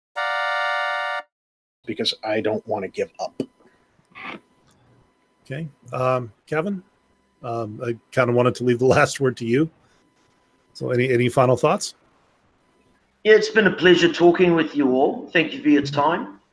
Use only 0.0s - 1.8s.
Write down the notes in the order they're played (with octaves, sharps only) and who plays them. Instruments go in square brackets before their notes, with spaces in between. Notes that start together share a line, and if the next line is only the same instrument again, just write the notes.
[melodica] D5 F5 F#5 A#5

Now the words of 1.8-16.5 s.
because I don't want to give up. Okay. Um, Kevin, um, I kind of wanted to leave the last word to you. So, any, any final thoughts? Yeah, it's been a pleasure talking with you all. Thank you for your time.